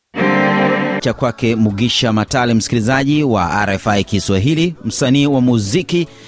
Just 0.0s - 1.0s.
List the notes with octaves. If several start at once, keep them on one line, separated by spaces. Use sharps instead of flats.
D3 G3 A#3 C4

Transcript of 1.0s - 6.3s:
cha kwake mugisha matale msikilizaji wa rfi kiswahili msanii wa muziki